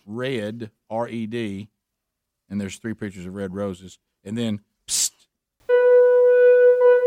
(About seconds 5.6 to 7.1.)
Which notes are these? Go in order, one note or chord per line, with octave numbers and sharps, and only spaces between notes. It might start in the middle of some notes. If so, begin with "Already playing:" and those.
B4
B4